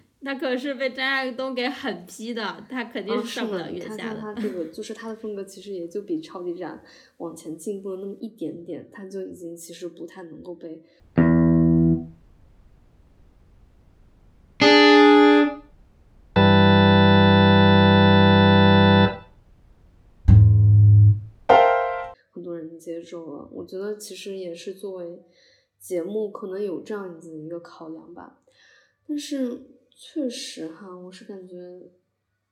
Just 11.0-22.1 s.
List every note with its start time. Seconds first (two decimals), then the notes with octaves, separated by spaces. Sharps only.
11.18 E2
14.62 D4 G#4
16.36 G2 E3 G3 B4 A5
20.28 E2 G#2
21.49 A#4 C5 E5 F5 G5 A5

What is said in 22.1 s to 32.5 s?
很多人接受了，我觉得其实也是作为节目可能有这样子一个考量吧，但是确实哈，我是感觉